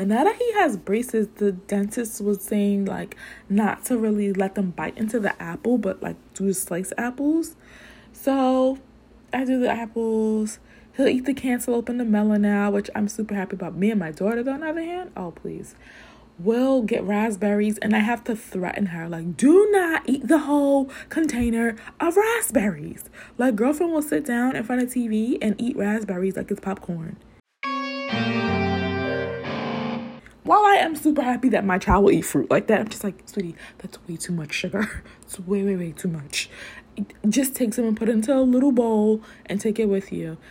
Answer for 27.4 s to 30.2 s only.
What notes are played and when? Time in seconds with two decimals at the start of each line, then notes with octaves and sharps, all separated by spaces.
27.64 C4 C#5
28.09 A#2 A3 A#3 G4 A#4
28.47 F#2 C3
29.05 A#4 C#5 D5
29.45 D#2 G#2 D3